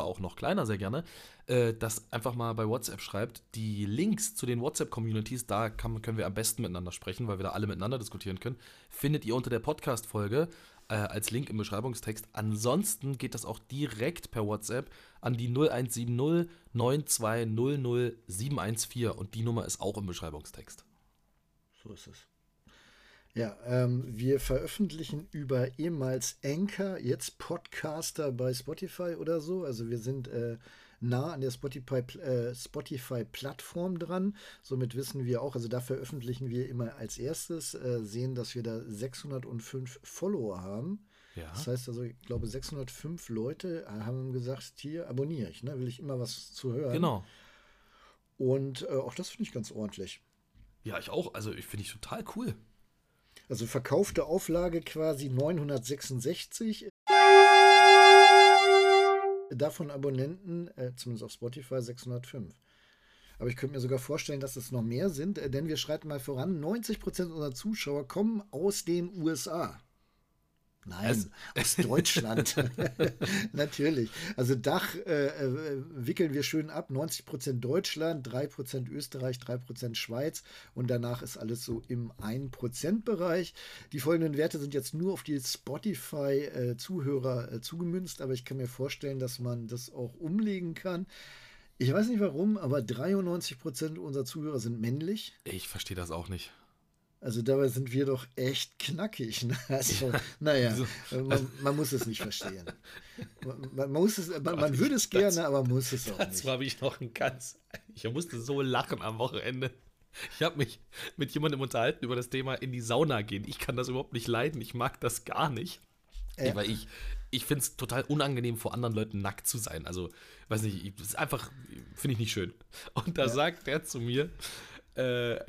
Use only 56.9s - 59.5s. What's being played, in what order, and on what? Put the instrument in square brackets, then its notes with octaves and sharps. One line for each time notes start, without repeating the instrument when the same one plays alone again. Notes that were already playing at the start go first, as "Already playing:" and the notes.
[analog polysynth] G4 [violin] F5 [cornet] G#5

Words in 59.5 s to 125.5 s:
äh, davon Abonnenten, äh, zumindest auf Spotify 605. Aber ich könnte mir sogar vorstellen, dass es noch mehr sind, äh, denn wir schreiten mal voran, 90% unserer Zuschauer kommen aus den USA. Nein, aus Deutschland. Natürlich. Also Dach äh, äh, wickeln wir schön ab. 90% Deutschland, 3% Österreich, 3% Schweiz und danach ist alles so im 1%-Bereich. Die folgenden Werte sind jetzt nur auf die Spotify-Zuhörer äh, zugemünzt, aber ich kann mir vorstellen, dass man das auch umlegen kann. Ich weiß nicht warum, aber 93% unserer Zuhörer sind männlich. Ich verstehe das auch nicht. Also dabei sind wir doch echt knackig. Ne? Also, naja, äh, man, man muss es nicht verstehen. Man, man muss es, man, man würde es gerne, aber muss es auch Dazu nicht. habe ich noch ein ganz. Ich musste so lachen am Wochenende. Ich habe mich mit jemandem unterhalten über das Thema in die Sauna gehen. Ich kann das überhaupt nicht leiden. Ich mag das gar nicht. Ja. Weil ich, ich finde es total unangenehm, vor anderen Leuten nackt zu sein. Also, weiß nicht, ich- das ist einfach, finde ich nicht schön. Und da sagt der zu mir, äh,